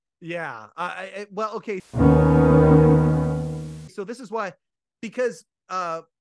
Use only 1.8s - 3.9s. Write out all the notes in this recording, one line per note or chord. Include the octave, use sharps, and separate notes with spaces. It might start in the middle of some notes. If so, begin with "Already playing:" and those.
D#2 D#3 B3 C#4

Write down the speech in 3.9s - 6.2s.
So this is why, because uh,